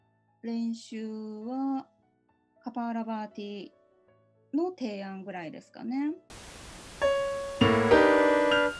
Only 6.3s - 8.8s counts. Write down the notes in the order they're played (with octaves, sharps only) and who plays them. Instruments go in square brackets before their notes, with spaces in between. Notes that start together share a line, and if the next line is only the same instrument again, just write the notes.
[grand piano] C#5
[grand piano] A2 A#3 F7 [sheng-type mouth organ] E4 C#5 F#5
[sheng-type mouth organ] D4 B4 [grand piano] D#4 G4 A#4
[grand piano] F6 G6 F7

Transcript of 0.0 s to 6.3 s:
練習はカパーラバーティの提案ぐらいですかね。